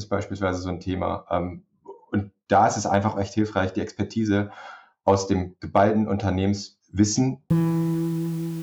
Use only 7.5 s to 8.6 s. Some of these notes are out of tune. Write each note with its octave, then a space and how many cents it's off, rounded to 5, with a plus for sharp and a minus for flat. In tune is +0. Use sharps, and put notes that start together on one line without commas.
E3 +5